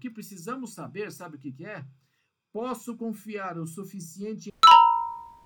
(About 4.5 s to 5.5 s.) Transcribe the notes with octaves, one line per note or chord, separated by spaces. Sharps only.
A#5 B5 E6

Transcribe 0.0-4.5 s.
que precisamos saber, sabe o que, é? Posso confiar o suficiente